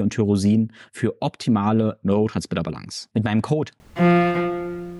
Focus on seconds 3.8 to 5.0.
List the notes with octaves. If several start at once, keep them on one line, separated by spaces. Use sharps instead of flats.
F3